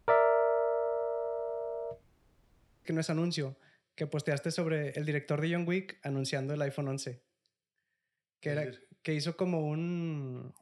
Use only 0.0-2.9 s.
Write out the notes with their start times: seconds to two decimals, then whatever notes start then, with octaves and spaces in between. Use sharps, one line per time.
0.08 A#4 D5 E5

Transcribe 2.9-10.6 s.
que no es anuncio, que posteaste sobre el director de John Wick anunciando el iPhone 11. Que, era, que hizo como un